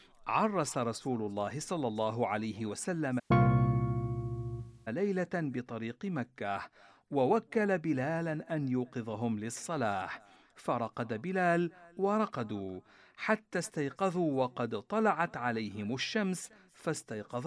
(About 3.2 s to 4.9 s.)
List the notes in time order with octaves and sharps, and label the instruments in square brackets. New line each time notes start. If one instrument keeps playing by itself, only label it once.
[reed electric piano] C2 A#2 F4 C#6